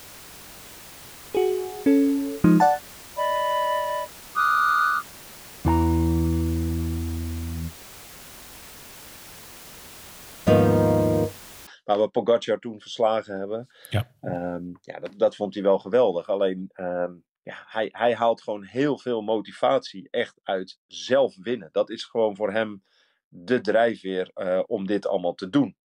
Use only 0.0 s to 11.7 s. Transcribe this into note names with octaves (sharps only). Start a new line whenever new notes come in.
F#4 G#4
C#4 A4
F3 G#3 D#4
D5 F#5 A5
D5 D#5 B5
D6 D#6 F6 F#6
E2 E3 A5 A#5
D#2 G#2 D#3 F3 B3 F5